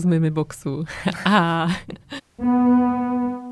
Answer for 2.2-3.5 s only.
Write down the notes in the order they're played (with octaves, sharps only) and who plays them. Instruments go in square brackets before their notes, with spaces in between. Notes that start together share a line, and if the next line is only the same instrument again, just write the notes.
[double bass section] B3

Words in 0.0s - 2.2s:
Mimiboxu. A,